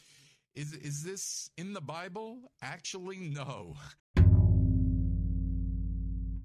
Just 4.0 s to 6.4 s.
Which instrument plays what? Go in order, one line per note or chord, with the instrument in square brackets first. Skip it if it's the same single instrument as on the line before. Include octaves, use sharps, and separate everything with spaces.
[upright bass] G#1 F2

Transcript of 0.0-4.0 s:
Is, is this in the Bible? Actually, no.